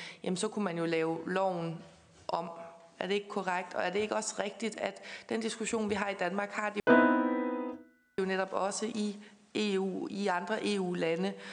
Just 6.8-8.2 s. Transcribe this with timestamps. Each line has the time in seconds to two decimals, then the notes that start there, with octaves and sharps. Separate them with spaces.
6.87 B3 C4 D#4 E4 B4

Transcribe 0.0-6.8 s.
jamen så kunne man jo lave loven om. Er det ikke korrekt? Og er det ikke også rigtigt, at den diskussion, vi har i Danmark, har det